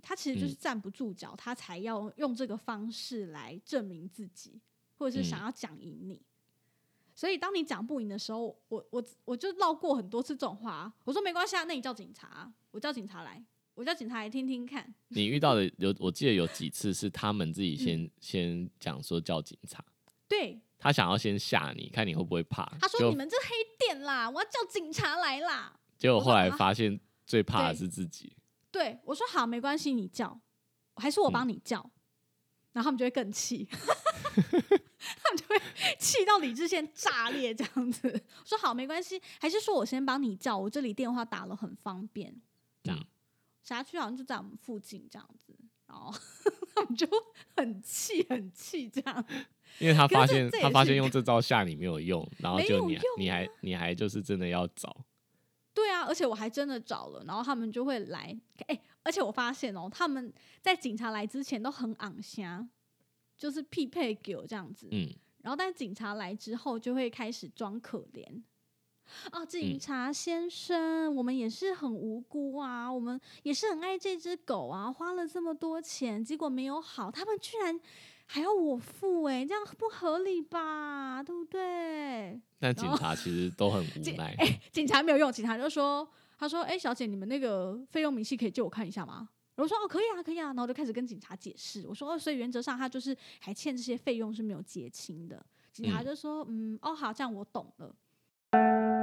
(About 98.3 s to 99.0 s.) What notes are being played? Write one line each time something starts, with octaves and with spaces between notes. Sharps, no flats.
A3 F#5